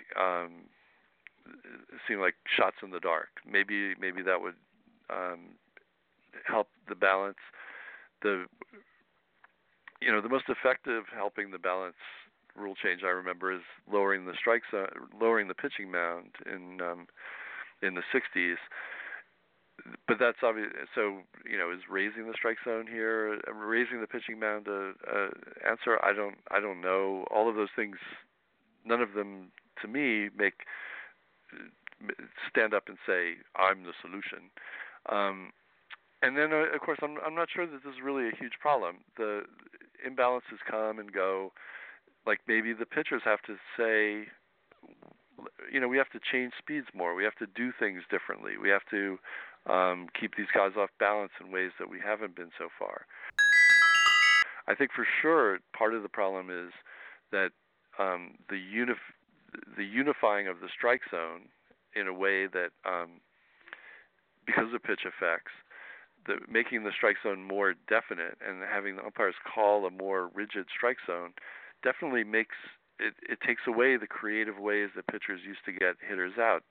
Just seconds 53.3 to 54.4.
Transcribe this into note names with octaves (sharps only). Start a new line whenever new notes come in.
G#6
B6
G#6
E6
F7
D#6
C#7